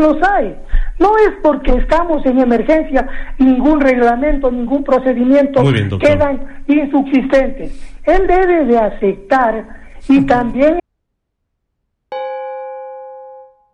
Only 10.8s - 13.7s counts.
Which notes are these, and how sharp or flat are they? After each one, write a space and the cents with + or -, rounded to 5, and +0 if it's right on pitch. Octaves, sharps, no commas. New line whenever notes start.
C5 +0 G#5 +5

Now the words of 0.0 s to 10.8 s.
los hay. No es porque estamos en emergencia, ningún reglamento, ningún procedimiento quedan insubsistentes. Él debe de aceptar y también